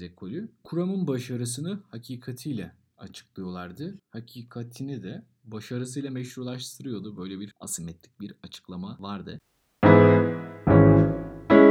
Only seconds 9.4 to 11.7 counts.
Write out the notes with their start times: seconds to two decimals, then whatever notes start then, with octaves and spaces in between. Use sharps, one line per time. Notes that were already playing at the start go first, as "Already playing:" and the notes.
9.83 G#2 E3 B3 E4
10.67 G#1 G#2 E3 C#4
11.50 G#3 C#4 E4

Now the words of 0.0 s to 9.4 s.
ekolü? Kuramın başarısını hakikatiyle açıklıyorlardı. Hakikatini de başarısıyla meşrulaştırıyordu. Böyle bir asimetrik bir açıklama vardı.